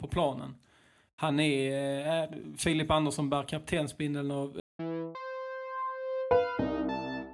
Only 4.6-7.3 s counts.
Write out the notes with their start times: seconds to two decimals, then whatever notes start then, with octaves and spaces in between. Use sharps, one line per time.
4.79 E3
5.15 C5
6.31 B4 F5
6.59 C2 D#4
6.89 A5